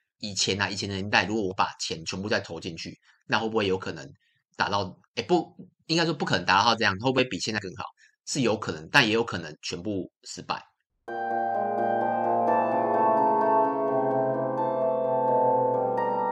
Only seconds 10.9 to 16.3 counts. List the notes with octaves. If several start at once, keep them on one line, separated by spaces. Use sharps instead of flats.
A#2 G5
A#2
G#3
A#2 G5
F3
A#2
E3 A5
C#3
A3
C#3 A#5
A3
C#3
C3
C3
E3
E3 A5
A3
C3
B2
B2
G3
G3 A#5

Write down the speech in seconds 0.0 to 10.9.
以前啊，以前的年代，如果我把钱全部再投进去，那会不会有可能达到？哎，不应该说不可能达到这样，会不会比现在更好？是有可能，但也有可能全部失败。